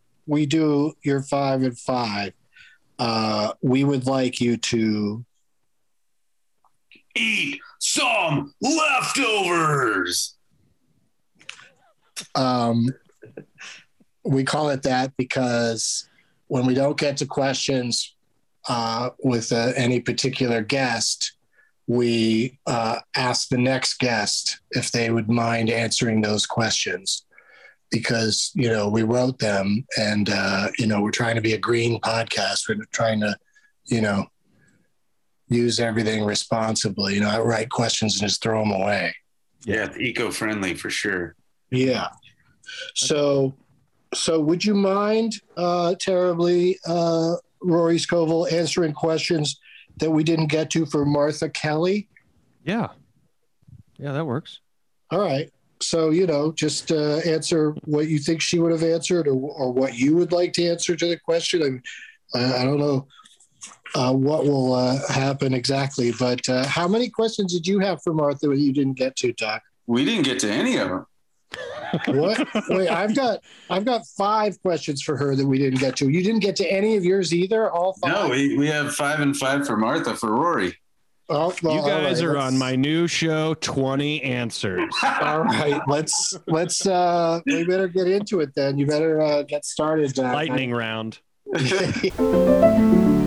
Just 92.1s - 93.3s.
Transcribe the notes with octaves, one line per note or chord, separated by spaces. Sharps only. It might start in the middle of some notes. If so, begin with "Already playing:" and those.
C4 A4
F#3 C5
C4 D5
A2 E5
A3
F#3
D3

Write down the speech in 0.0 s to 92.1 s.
we do your five and five, uh, we would like you to Eat some leftovers. Um, we call it that because when we don't get to questions uh, with uh, any particular guest, we uh, ask the next guest if they would mind answering those questions because you know we wrote them and uh, you know we're trying to be a green podcast we're trying to you know use everything responsibly you know i write questions and just throw them away Yeah, eco-friendly for sure. yeah. So, so would you mind uh, terribly, uh, Rory Scovel, answering questions that we didn't get to for Martha Kelly? Yeah. Yeah, that works. All right. So, you know, just uh, answer what you think she would have answered or, or what you would like to answer to the question. I, I don't know uh, what will uh, happen exactly, but uh, how many questions did you have for Martha that you didn't get to, Doc? We didn't get to any of them. What? Wait, I've got I've got five questions for her that we didn't get to. You didn't get to any of yours either. All five. No, we, we have five and five for Martha for Rory. Oh, well, You guys right, are on my new show, 20 Answers. All right, let's let's uh we better get into it then. You better uh, get started. Uh, Lightning round.